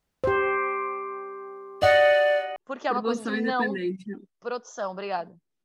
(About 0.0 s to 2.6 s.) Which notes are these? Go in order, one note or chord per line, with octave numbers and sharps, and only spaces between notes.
G4 C5
D5 D#5 F#5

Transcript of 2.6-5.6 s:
Porque é uma Produção coisa que não. Produção, obrigada.